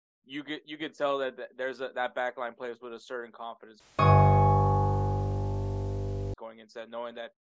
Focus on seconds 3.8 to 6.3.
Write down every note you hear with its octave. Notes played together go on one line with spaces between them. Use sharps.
G1 G#5 C#6 D#6